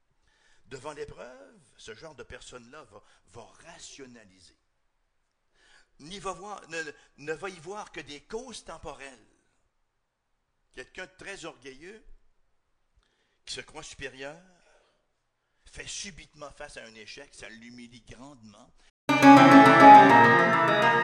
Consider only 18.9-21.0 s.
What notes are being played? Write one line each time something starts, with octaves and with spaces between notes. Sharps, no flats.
D4
C#4
E3 C4
A3 C#4
E3 D4
G#3 C#4
G3 C4
A#2 A#3
F3
A3
E3
G#3
F3 A#3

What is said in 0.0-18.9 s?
Devant l'épreuve, ce genre de personne-là va, rationaliser. Ni va ne va y voir que des causes temporelles. Quelqu'un de très orgueilleux, qui se croit supérieur, fait subitement face à un échec, ça l'humilie grandement,